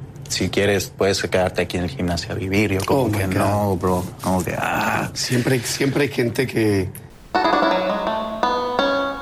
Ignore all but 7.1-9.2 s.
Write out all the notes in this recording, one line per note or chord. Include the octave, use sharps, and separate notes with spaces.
F#4 A4
E4 G#4
D4 F#4
C#4 E4
F#3
G#3
A3
B3
C#4